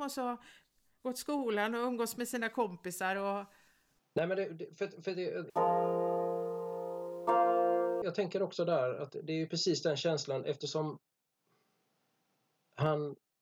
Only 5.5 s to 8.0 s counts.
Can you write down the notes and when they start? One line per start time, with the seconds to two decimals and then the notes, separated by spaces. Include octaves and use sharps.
5.56 F3 G#3 F4 A#4
7.27 A#3 F4 C5 F5